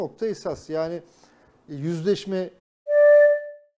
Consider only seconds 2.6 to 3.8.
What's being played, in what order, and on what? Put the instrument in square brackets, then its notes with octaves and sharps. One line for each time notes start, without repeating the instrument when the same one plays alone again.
[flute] D5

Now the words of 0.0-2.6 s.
nokta esas yani yüzleşme